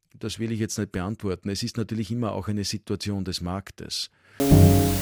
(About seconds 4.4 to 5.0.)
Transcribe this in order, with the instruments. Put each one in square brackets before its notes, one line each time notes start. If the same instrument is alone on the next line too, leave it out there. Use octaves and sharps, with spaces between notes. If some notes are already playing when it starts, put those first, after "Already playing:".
Already playing: [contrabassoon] C#3
[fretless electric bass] G1 F#2 D#3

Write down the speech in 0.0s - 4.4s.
das will ich jetzt nicht beantworten. Es ist natürlich immer auch eine Situation des Marktes